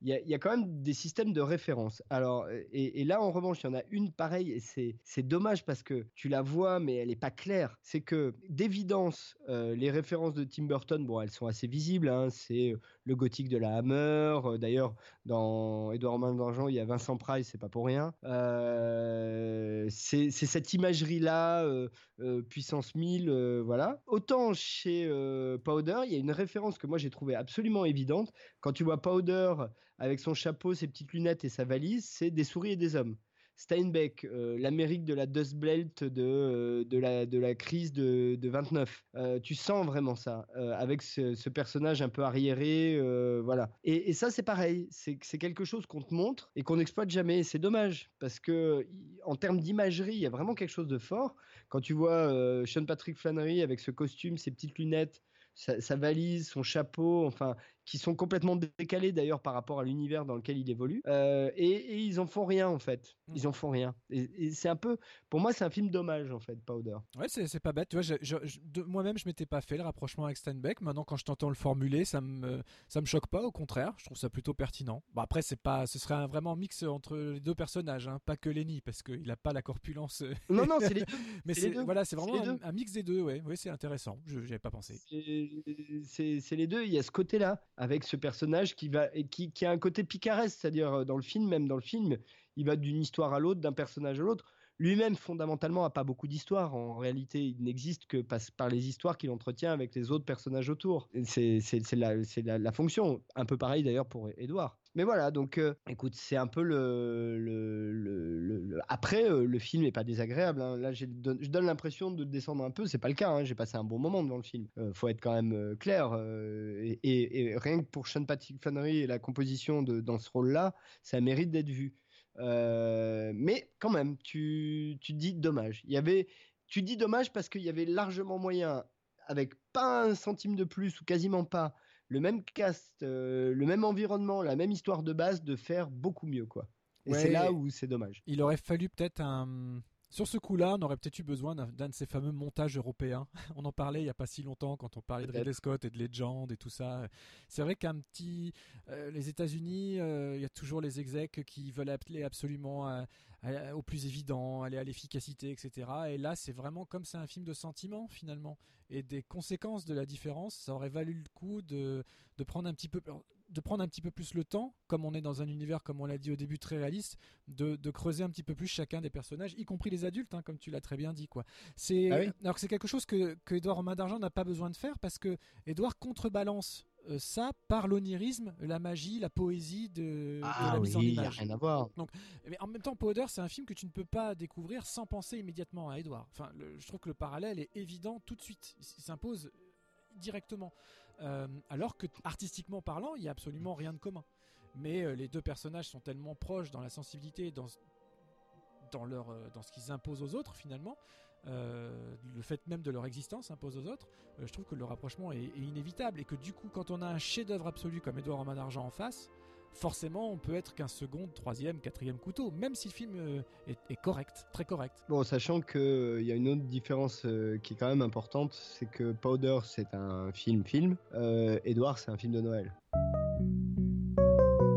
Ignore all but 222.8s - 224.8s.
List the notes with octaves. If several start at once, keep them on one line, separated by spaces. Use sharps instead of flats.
D2 C#3 F#3 E5
D#5
C#2 B2 F#3
C#2 B2 F#3
C#2 B2 F#3 C#5
C5
B2 F#3 B4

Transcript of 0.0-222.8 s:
Il y, a, quand même des systèmes de référence. Alors, et, là, en revanche, il y en a une pareille et c'est dommage parce que tu la vois, mais elle n'est pas claire. C'est que d'évidence, euh, les références de Tim Burton, bon, elles sont assez visibles. Hein. c'est le gothique de la Hammer. D'ailleurs, dans Edouard Main d'Argent, il y a Vincent Price, c'est pas pour rien. c'est cette imagerie-là, puissance 1000 euh, voilà. Autant chez euh, Powder, il y a une référence que moi j'ai trouvé absolument évidente. Quand tu vois Powder avec son chapeau, ses petites lunettes et sa valise, c'est des souris et des hommes. Steinbeck, euh, l'Amérique de la Dust Belt de, euh, de, la, de la crise de, de 29. Euh, tu sens vraiment ça, avec ce, personnage un peu arriéré. voilà. Et, ça, c'est pareil. C'est quelque chose qu'on te montre et qu'on n'exploite jamais. C'est dommage, parce que en termes d'imagerie, il y a vraiment quelque chose de fort. Quand tu vois Sean Patrick Flannery avec ce costume, ses petites lunettes, sa, valise, son chapeau, enfin, qui sont complètement décalés d'ailleurs par rapport à l'univers dans lequel il évolue. Euh, et, ils en font rien en fait. Mm. Ils en font rien. Et, c'est un peu, pour moi, c'est un film dommage en fait, Powder. Ouais, c'est pas bête. Tu vois, moi-même, je m'étais pas fait le rapprochement avec Steinbeck. Maintenant, quand je t'entends le formuler, ça me, ça me choque pas. Au contraire, je trouve ça plutôt pertinent. Bon, après, c'est pas, ce serait un vraiment mix entre les deux personnages, hein, pas que Lenny, parce qu'il a pas la corpulence. Euh, non, non, c'est les deux. Mais c'est voilà, c'est vraiment un, mix des deux. Ouais, ouais, c'est intéressant. Je avais pas pensé. C'est les deux. Il y a ce côté-là avec ce personnage qui, va, qui, a un côté picaresque, c'est-à-dire euh, dans le film, même dans le film, il va d'une histoire à l'autre, d'un personnage à l'autre. Lui-même, fondamentalement, n'a pas beaucoup d'histoire. En réalité, il n'existe que par, les histoires qu'il entretient avec les autres personnages autour. C'est la, la, la, fonction. Un peu pareil d'ailleurs pour Edouard. Mais voilà, donc euh, écoute, c'est un peu le. le, le, Après, euh, le film n'est pas désagréable. Hein. Là, je donne l'impression de descendre un peu. C'est pas le cas. Hein. J'ai passé un bon moment devant le film. Euh, faut être quand même clair. Et, et, rien que pour Sean Patrick Flannery et la composition de, dans ce rôle-là, ça mérite d'être vu. mais quand même, tu, tu dis dommage. Il y avait, tu dis dommage parce qu'il y avait largement moyen, avec pas un centime de plus ou quasiment pas, le même cast, euh, le même environnement, la même histoire de base, de faire beaucoup mieux, quoi. Et c'est là où c'est dommage. Il aurait fallu peut-être un, sur ce coup-là, on aurait peut-être eu besoin d'un de ces fameux montages européens. On en parlait il n'y a pas si longtemps quand on parlait de Ridley Scott et de Legend et tout ça. C'est vrai qu'un petit, euh, les États-Unis, euh, il y a toujours les execs qui veulent appeler absolument au plus évident, aller à l'efficacité, etc. Et là, c'est vraiment comme c'est un film de sentiment finalement et des conséquences de la différence. Ça aurait valu le coup de, de prendre un petit peu de prendre un petit peu plus le temps, comme on est dans un univers, comme on l'a dit au début, très réaliste, de, creuser un petit peu plus chacun des personnages, y compris les adultes, hein, comme tu l'as très bien dit. Quoi. C'est, ah Alors que c'est quelque chose que, que Edouard en main d'argent n'a pas besoin de faire parce que Edouard contrebalance euh, ça par l'onirisme, la magie, la poésie de, ah la mise en image. rien à voir. Donc, mais en même temps, Powder, c'est un film que tu ne peux pas découvrir sans penser immédiatement à Edouard. Enfin, je trouve que le parallèle est évident tout de suite. Il s'impose directement. Euh, alors que artistiquement parlant, il n'y a absolument rien de commun. Mais euh, les deux personnages sont tellement proches dans la sensibilité, dans, dans, leur, euh, dans ce qu'ils imposent aux autres finalement, le fait même de leur existence impose aux autres, je trouve que le rapprochement est, inévitable et que du coup quand on a un chef-d'œuvre absolu comme Edouard en main d'argent en face, forcément on peut être qu'un second, troisième, quatrième couteau, même si le film euh, est, correct, très correct. Bon, sachant qu'il euh, il y a une autre différence euh, qui est quand même importante, c'est que Powder c'est un film-film, Edouard c'est un film de Noël.